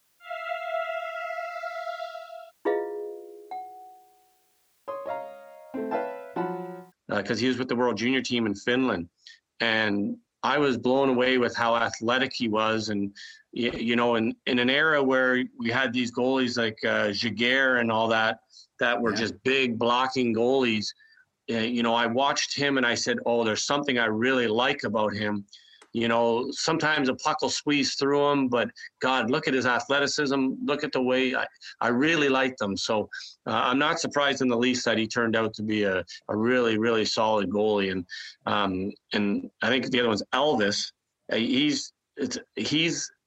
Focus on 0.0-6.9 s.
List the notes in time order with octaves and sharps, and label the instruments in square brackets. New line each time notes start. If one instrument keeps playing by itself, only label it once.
[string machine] E5 F5
[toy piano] E4 F4 G#4 B4 D#5 F5
F#5
[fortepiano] C#5 C6 D#6
C#5 D#5 F5 A#5
A3 C4
B4 C#5 E5 F5 G5 A5
F3 F#3 F#5 A5 B5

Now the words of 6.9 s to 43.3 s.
because he was with the World Junior team in Finland, and I was blown away with how athletic he was. And you know, in in an era where we had these goalies like uh, Giguere and all that that were Yeah. just big blocking goalies. uh, You know, I watched him and I said, "Oh, there's something I really like about him." You know, sometimes a puck will squeeze through him, but God, look at his athleticism. Look at the way I, I really like them. So uh, I'm not surprised in the least that he turned out to be a, a really, really solid goalie. And um, and I think the other one's Elvis. Uh, He's he's